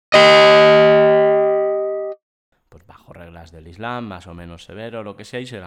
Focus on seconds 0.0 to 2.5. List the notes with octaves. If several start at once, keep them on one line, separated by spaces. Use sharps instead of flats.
G4 D#5